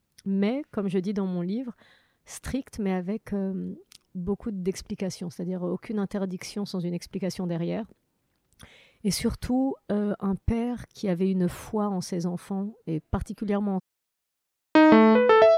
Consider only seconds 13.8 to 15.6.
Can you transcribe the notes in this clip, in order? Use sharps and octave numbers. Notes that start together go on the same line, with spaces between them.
D#4
A3
B4
A4
E5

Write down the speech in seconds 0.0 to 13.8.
Mais, comme je dis dans mon livre, strict, mais avec euh, beaucoup d'explications, c'est-à-dire aucune interdiction sans une explication derrière. Et surtout, euh, un père qui avait une foi en ses enfants, et particulièrement en